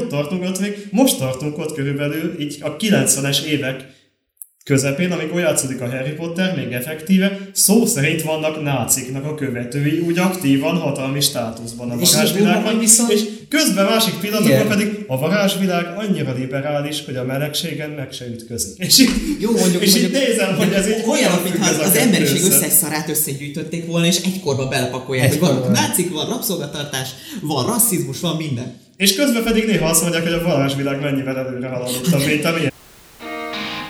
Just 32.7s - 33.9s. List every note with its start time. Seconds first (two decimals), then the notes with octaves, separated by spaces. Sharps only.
33.19 A#3 D#4
33.54 G#3 C4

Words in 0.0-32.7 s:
ott tartunk, ott még most tartunk ott körülbelül így a 90-es évek közepén, amikor játszódik a Harry Potter, még effektíve, szó szerint vannak náciknak a követői, úgy aktívan hatalmi státuszban a varázsvilágban, viszont- és közben másik pillanatokban Igen. pedig a varázsvilág annyira liberális, hogy a melegségen meg se ütközik. És így, Jó, mondjuk- és így mondjuk- nézem, hogy ez így Olyan, mintha az kettő emberiség össze. összes szarát összegyűjtötték volna, és egykorba belepakolják, hogy van nácik, van rabszolgatartás, van rasszizmus, van minden. És közben pedig néha azt mondják, hogy a varázsvilág mennyivel előre haladottabb, mint a